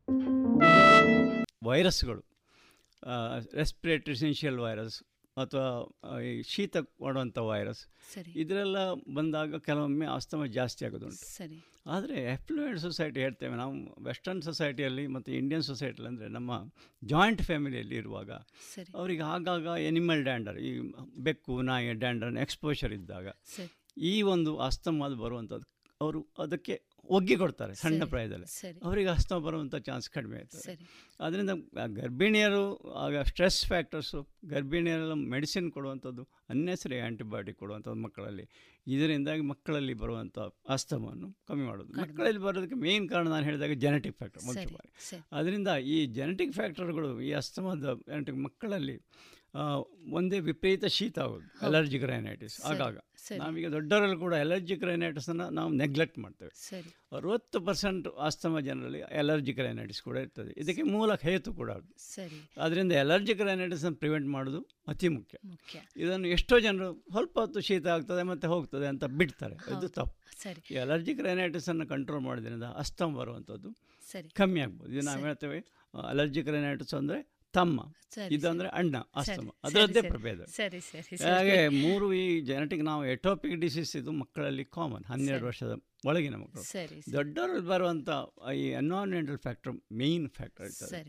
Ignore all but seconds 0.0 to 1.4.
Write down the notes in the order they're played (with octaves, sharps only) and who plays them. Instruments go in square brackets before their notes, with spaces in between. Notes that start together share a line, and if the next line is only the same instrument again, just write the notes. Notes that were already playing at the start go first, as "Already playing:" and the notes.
[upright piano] C4
C4
A#3
D3
[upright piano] E3 [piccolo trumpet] E5
[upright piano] G3
A3
A#3
C4